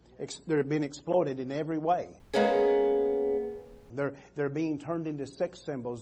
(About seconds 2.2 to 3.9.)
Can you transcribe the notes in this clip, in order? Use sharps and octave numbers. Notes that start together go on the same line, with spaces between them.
G#3 A#3 B3 C#4 G#4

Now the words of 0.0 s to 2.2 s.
they're being exploited in every way.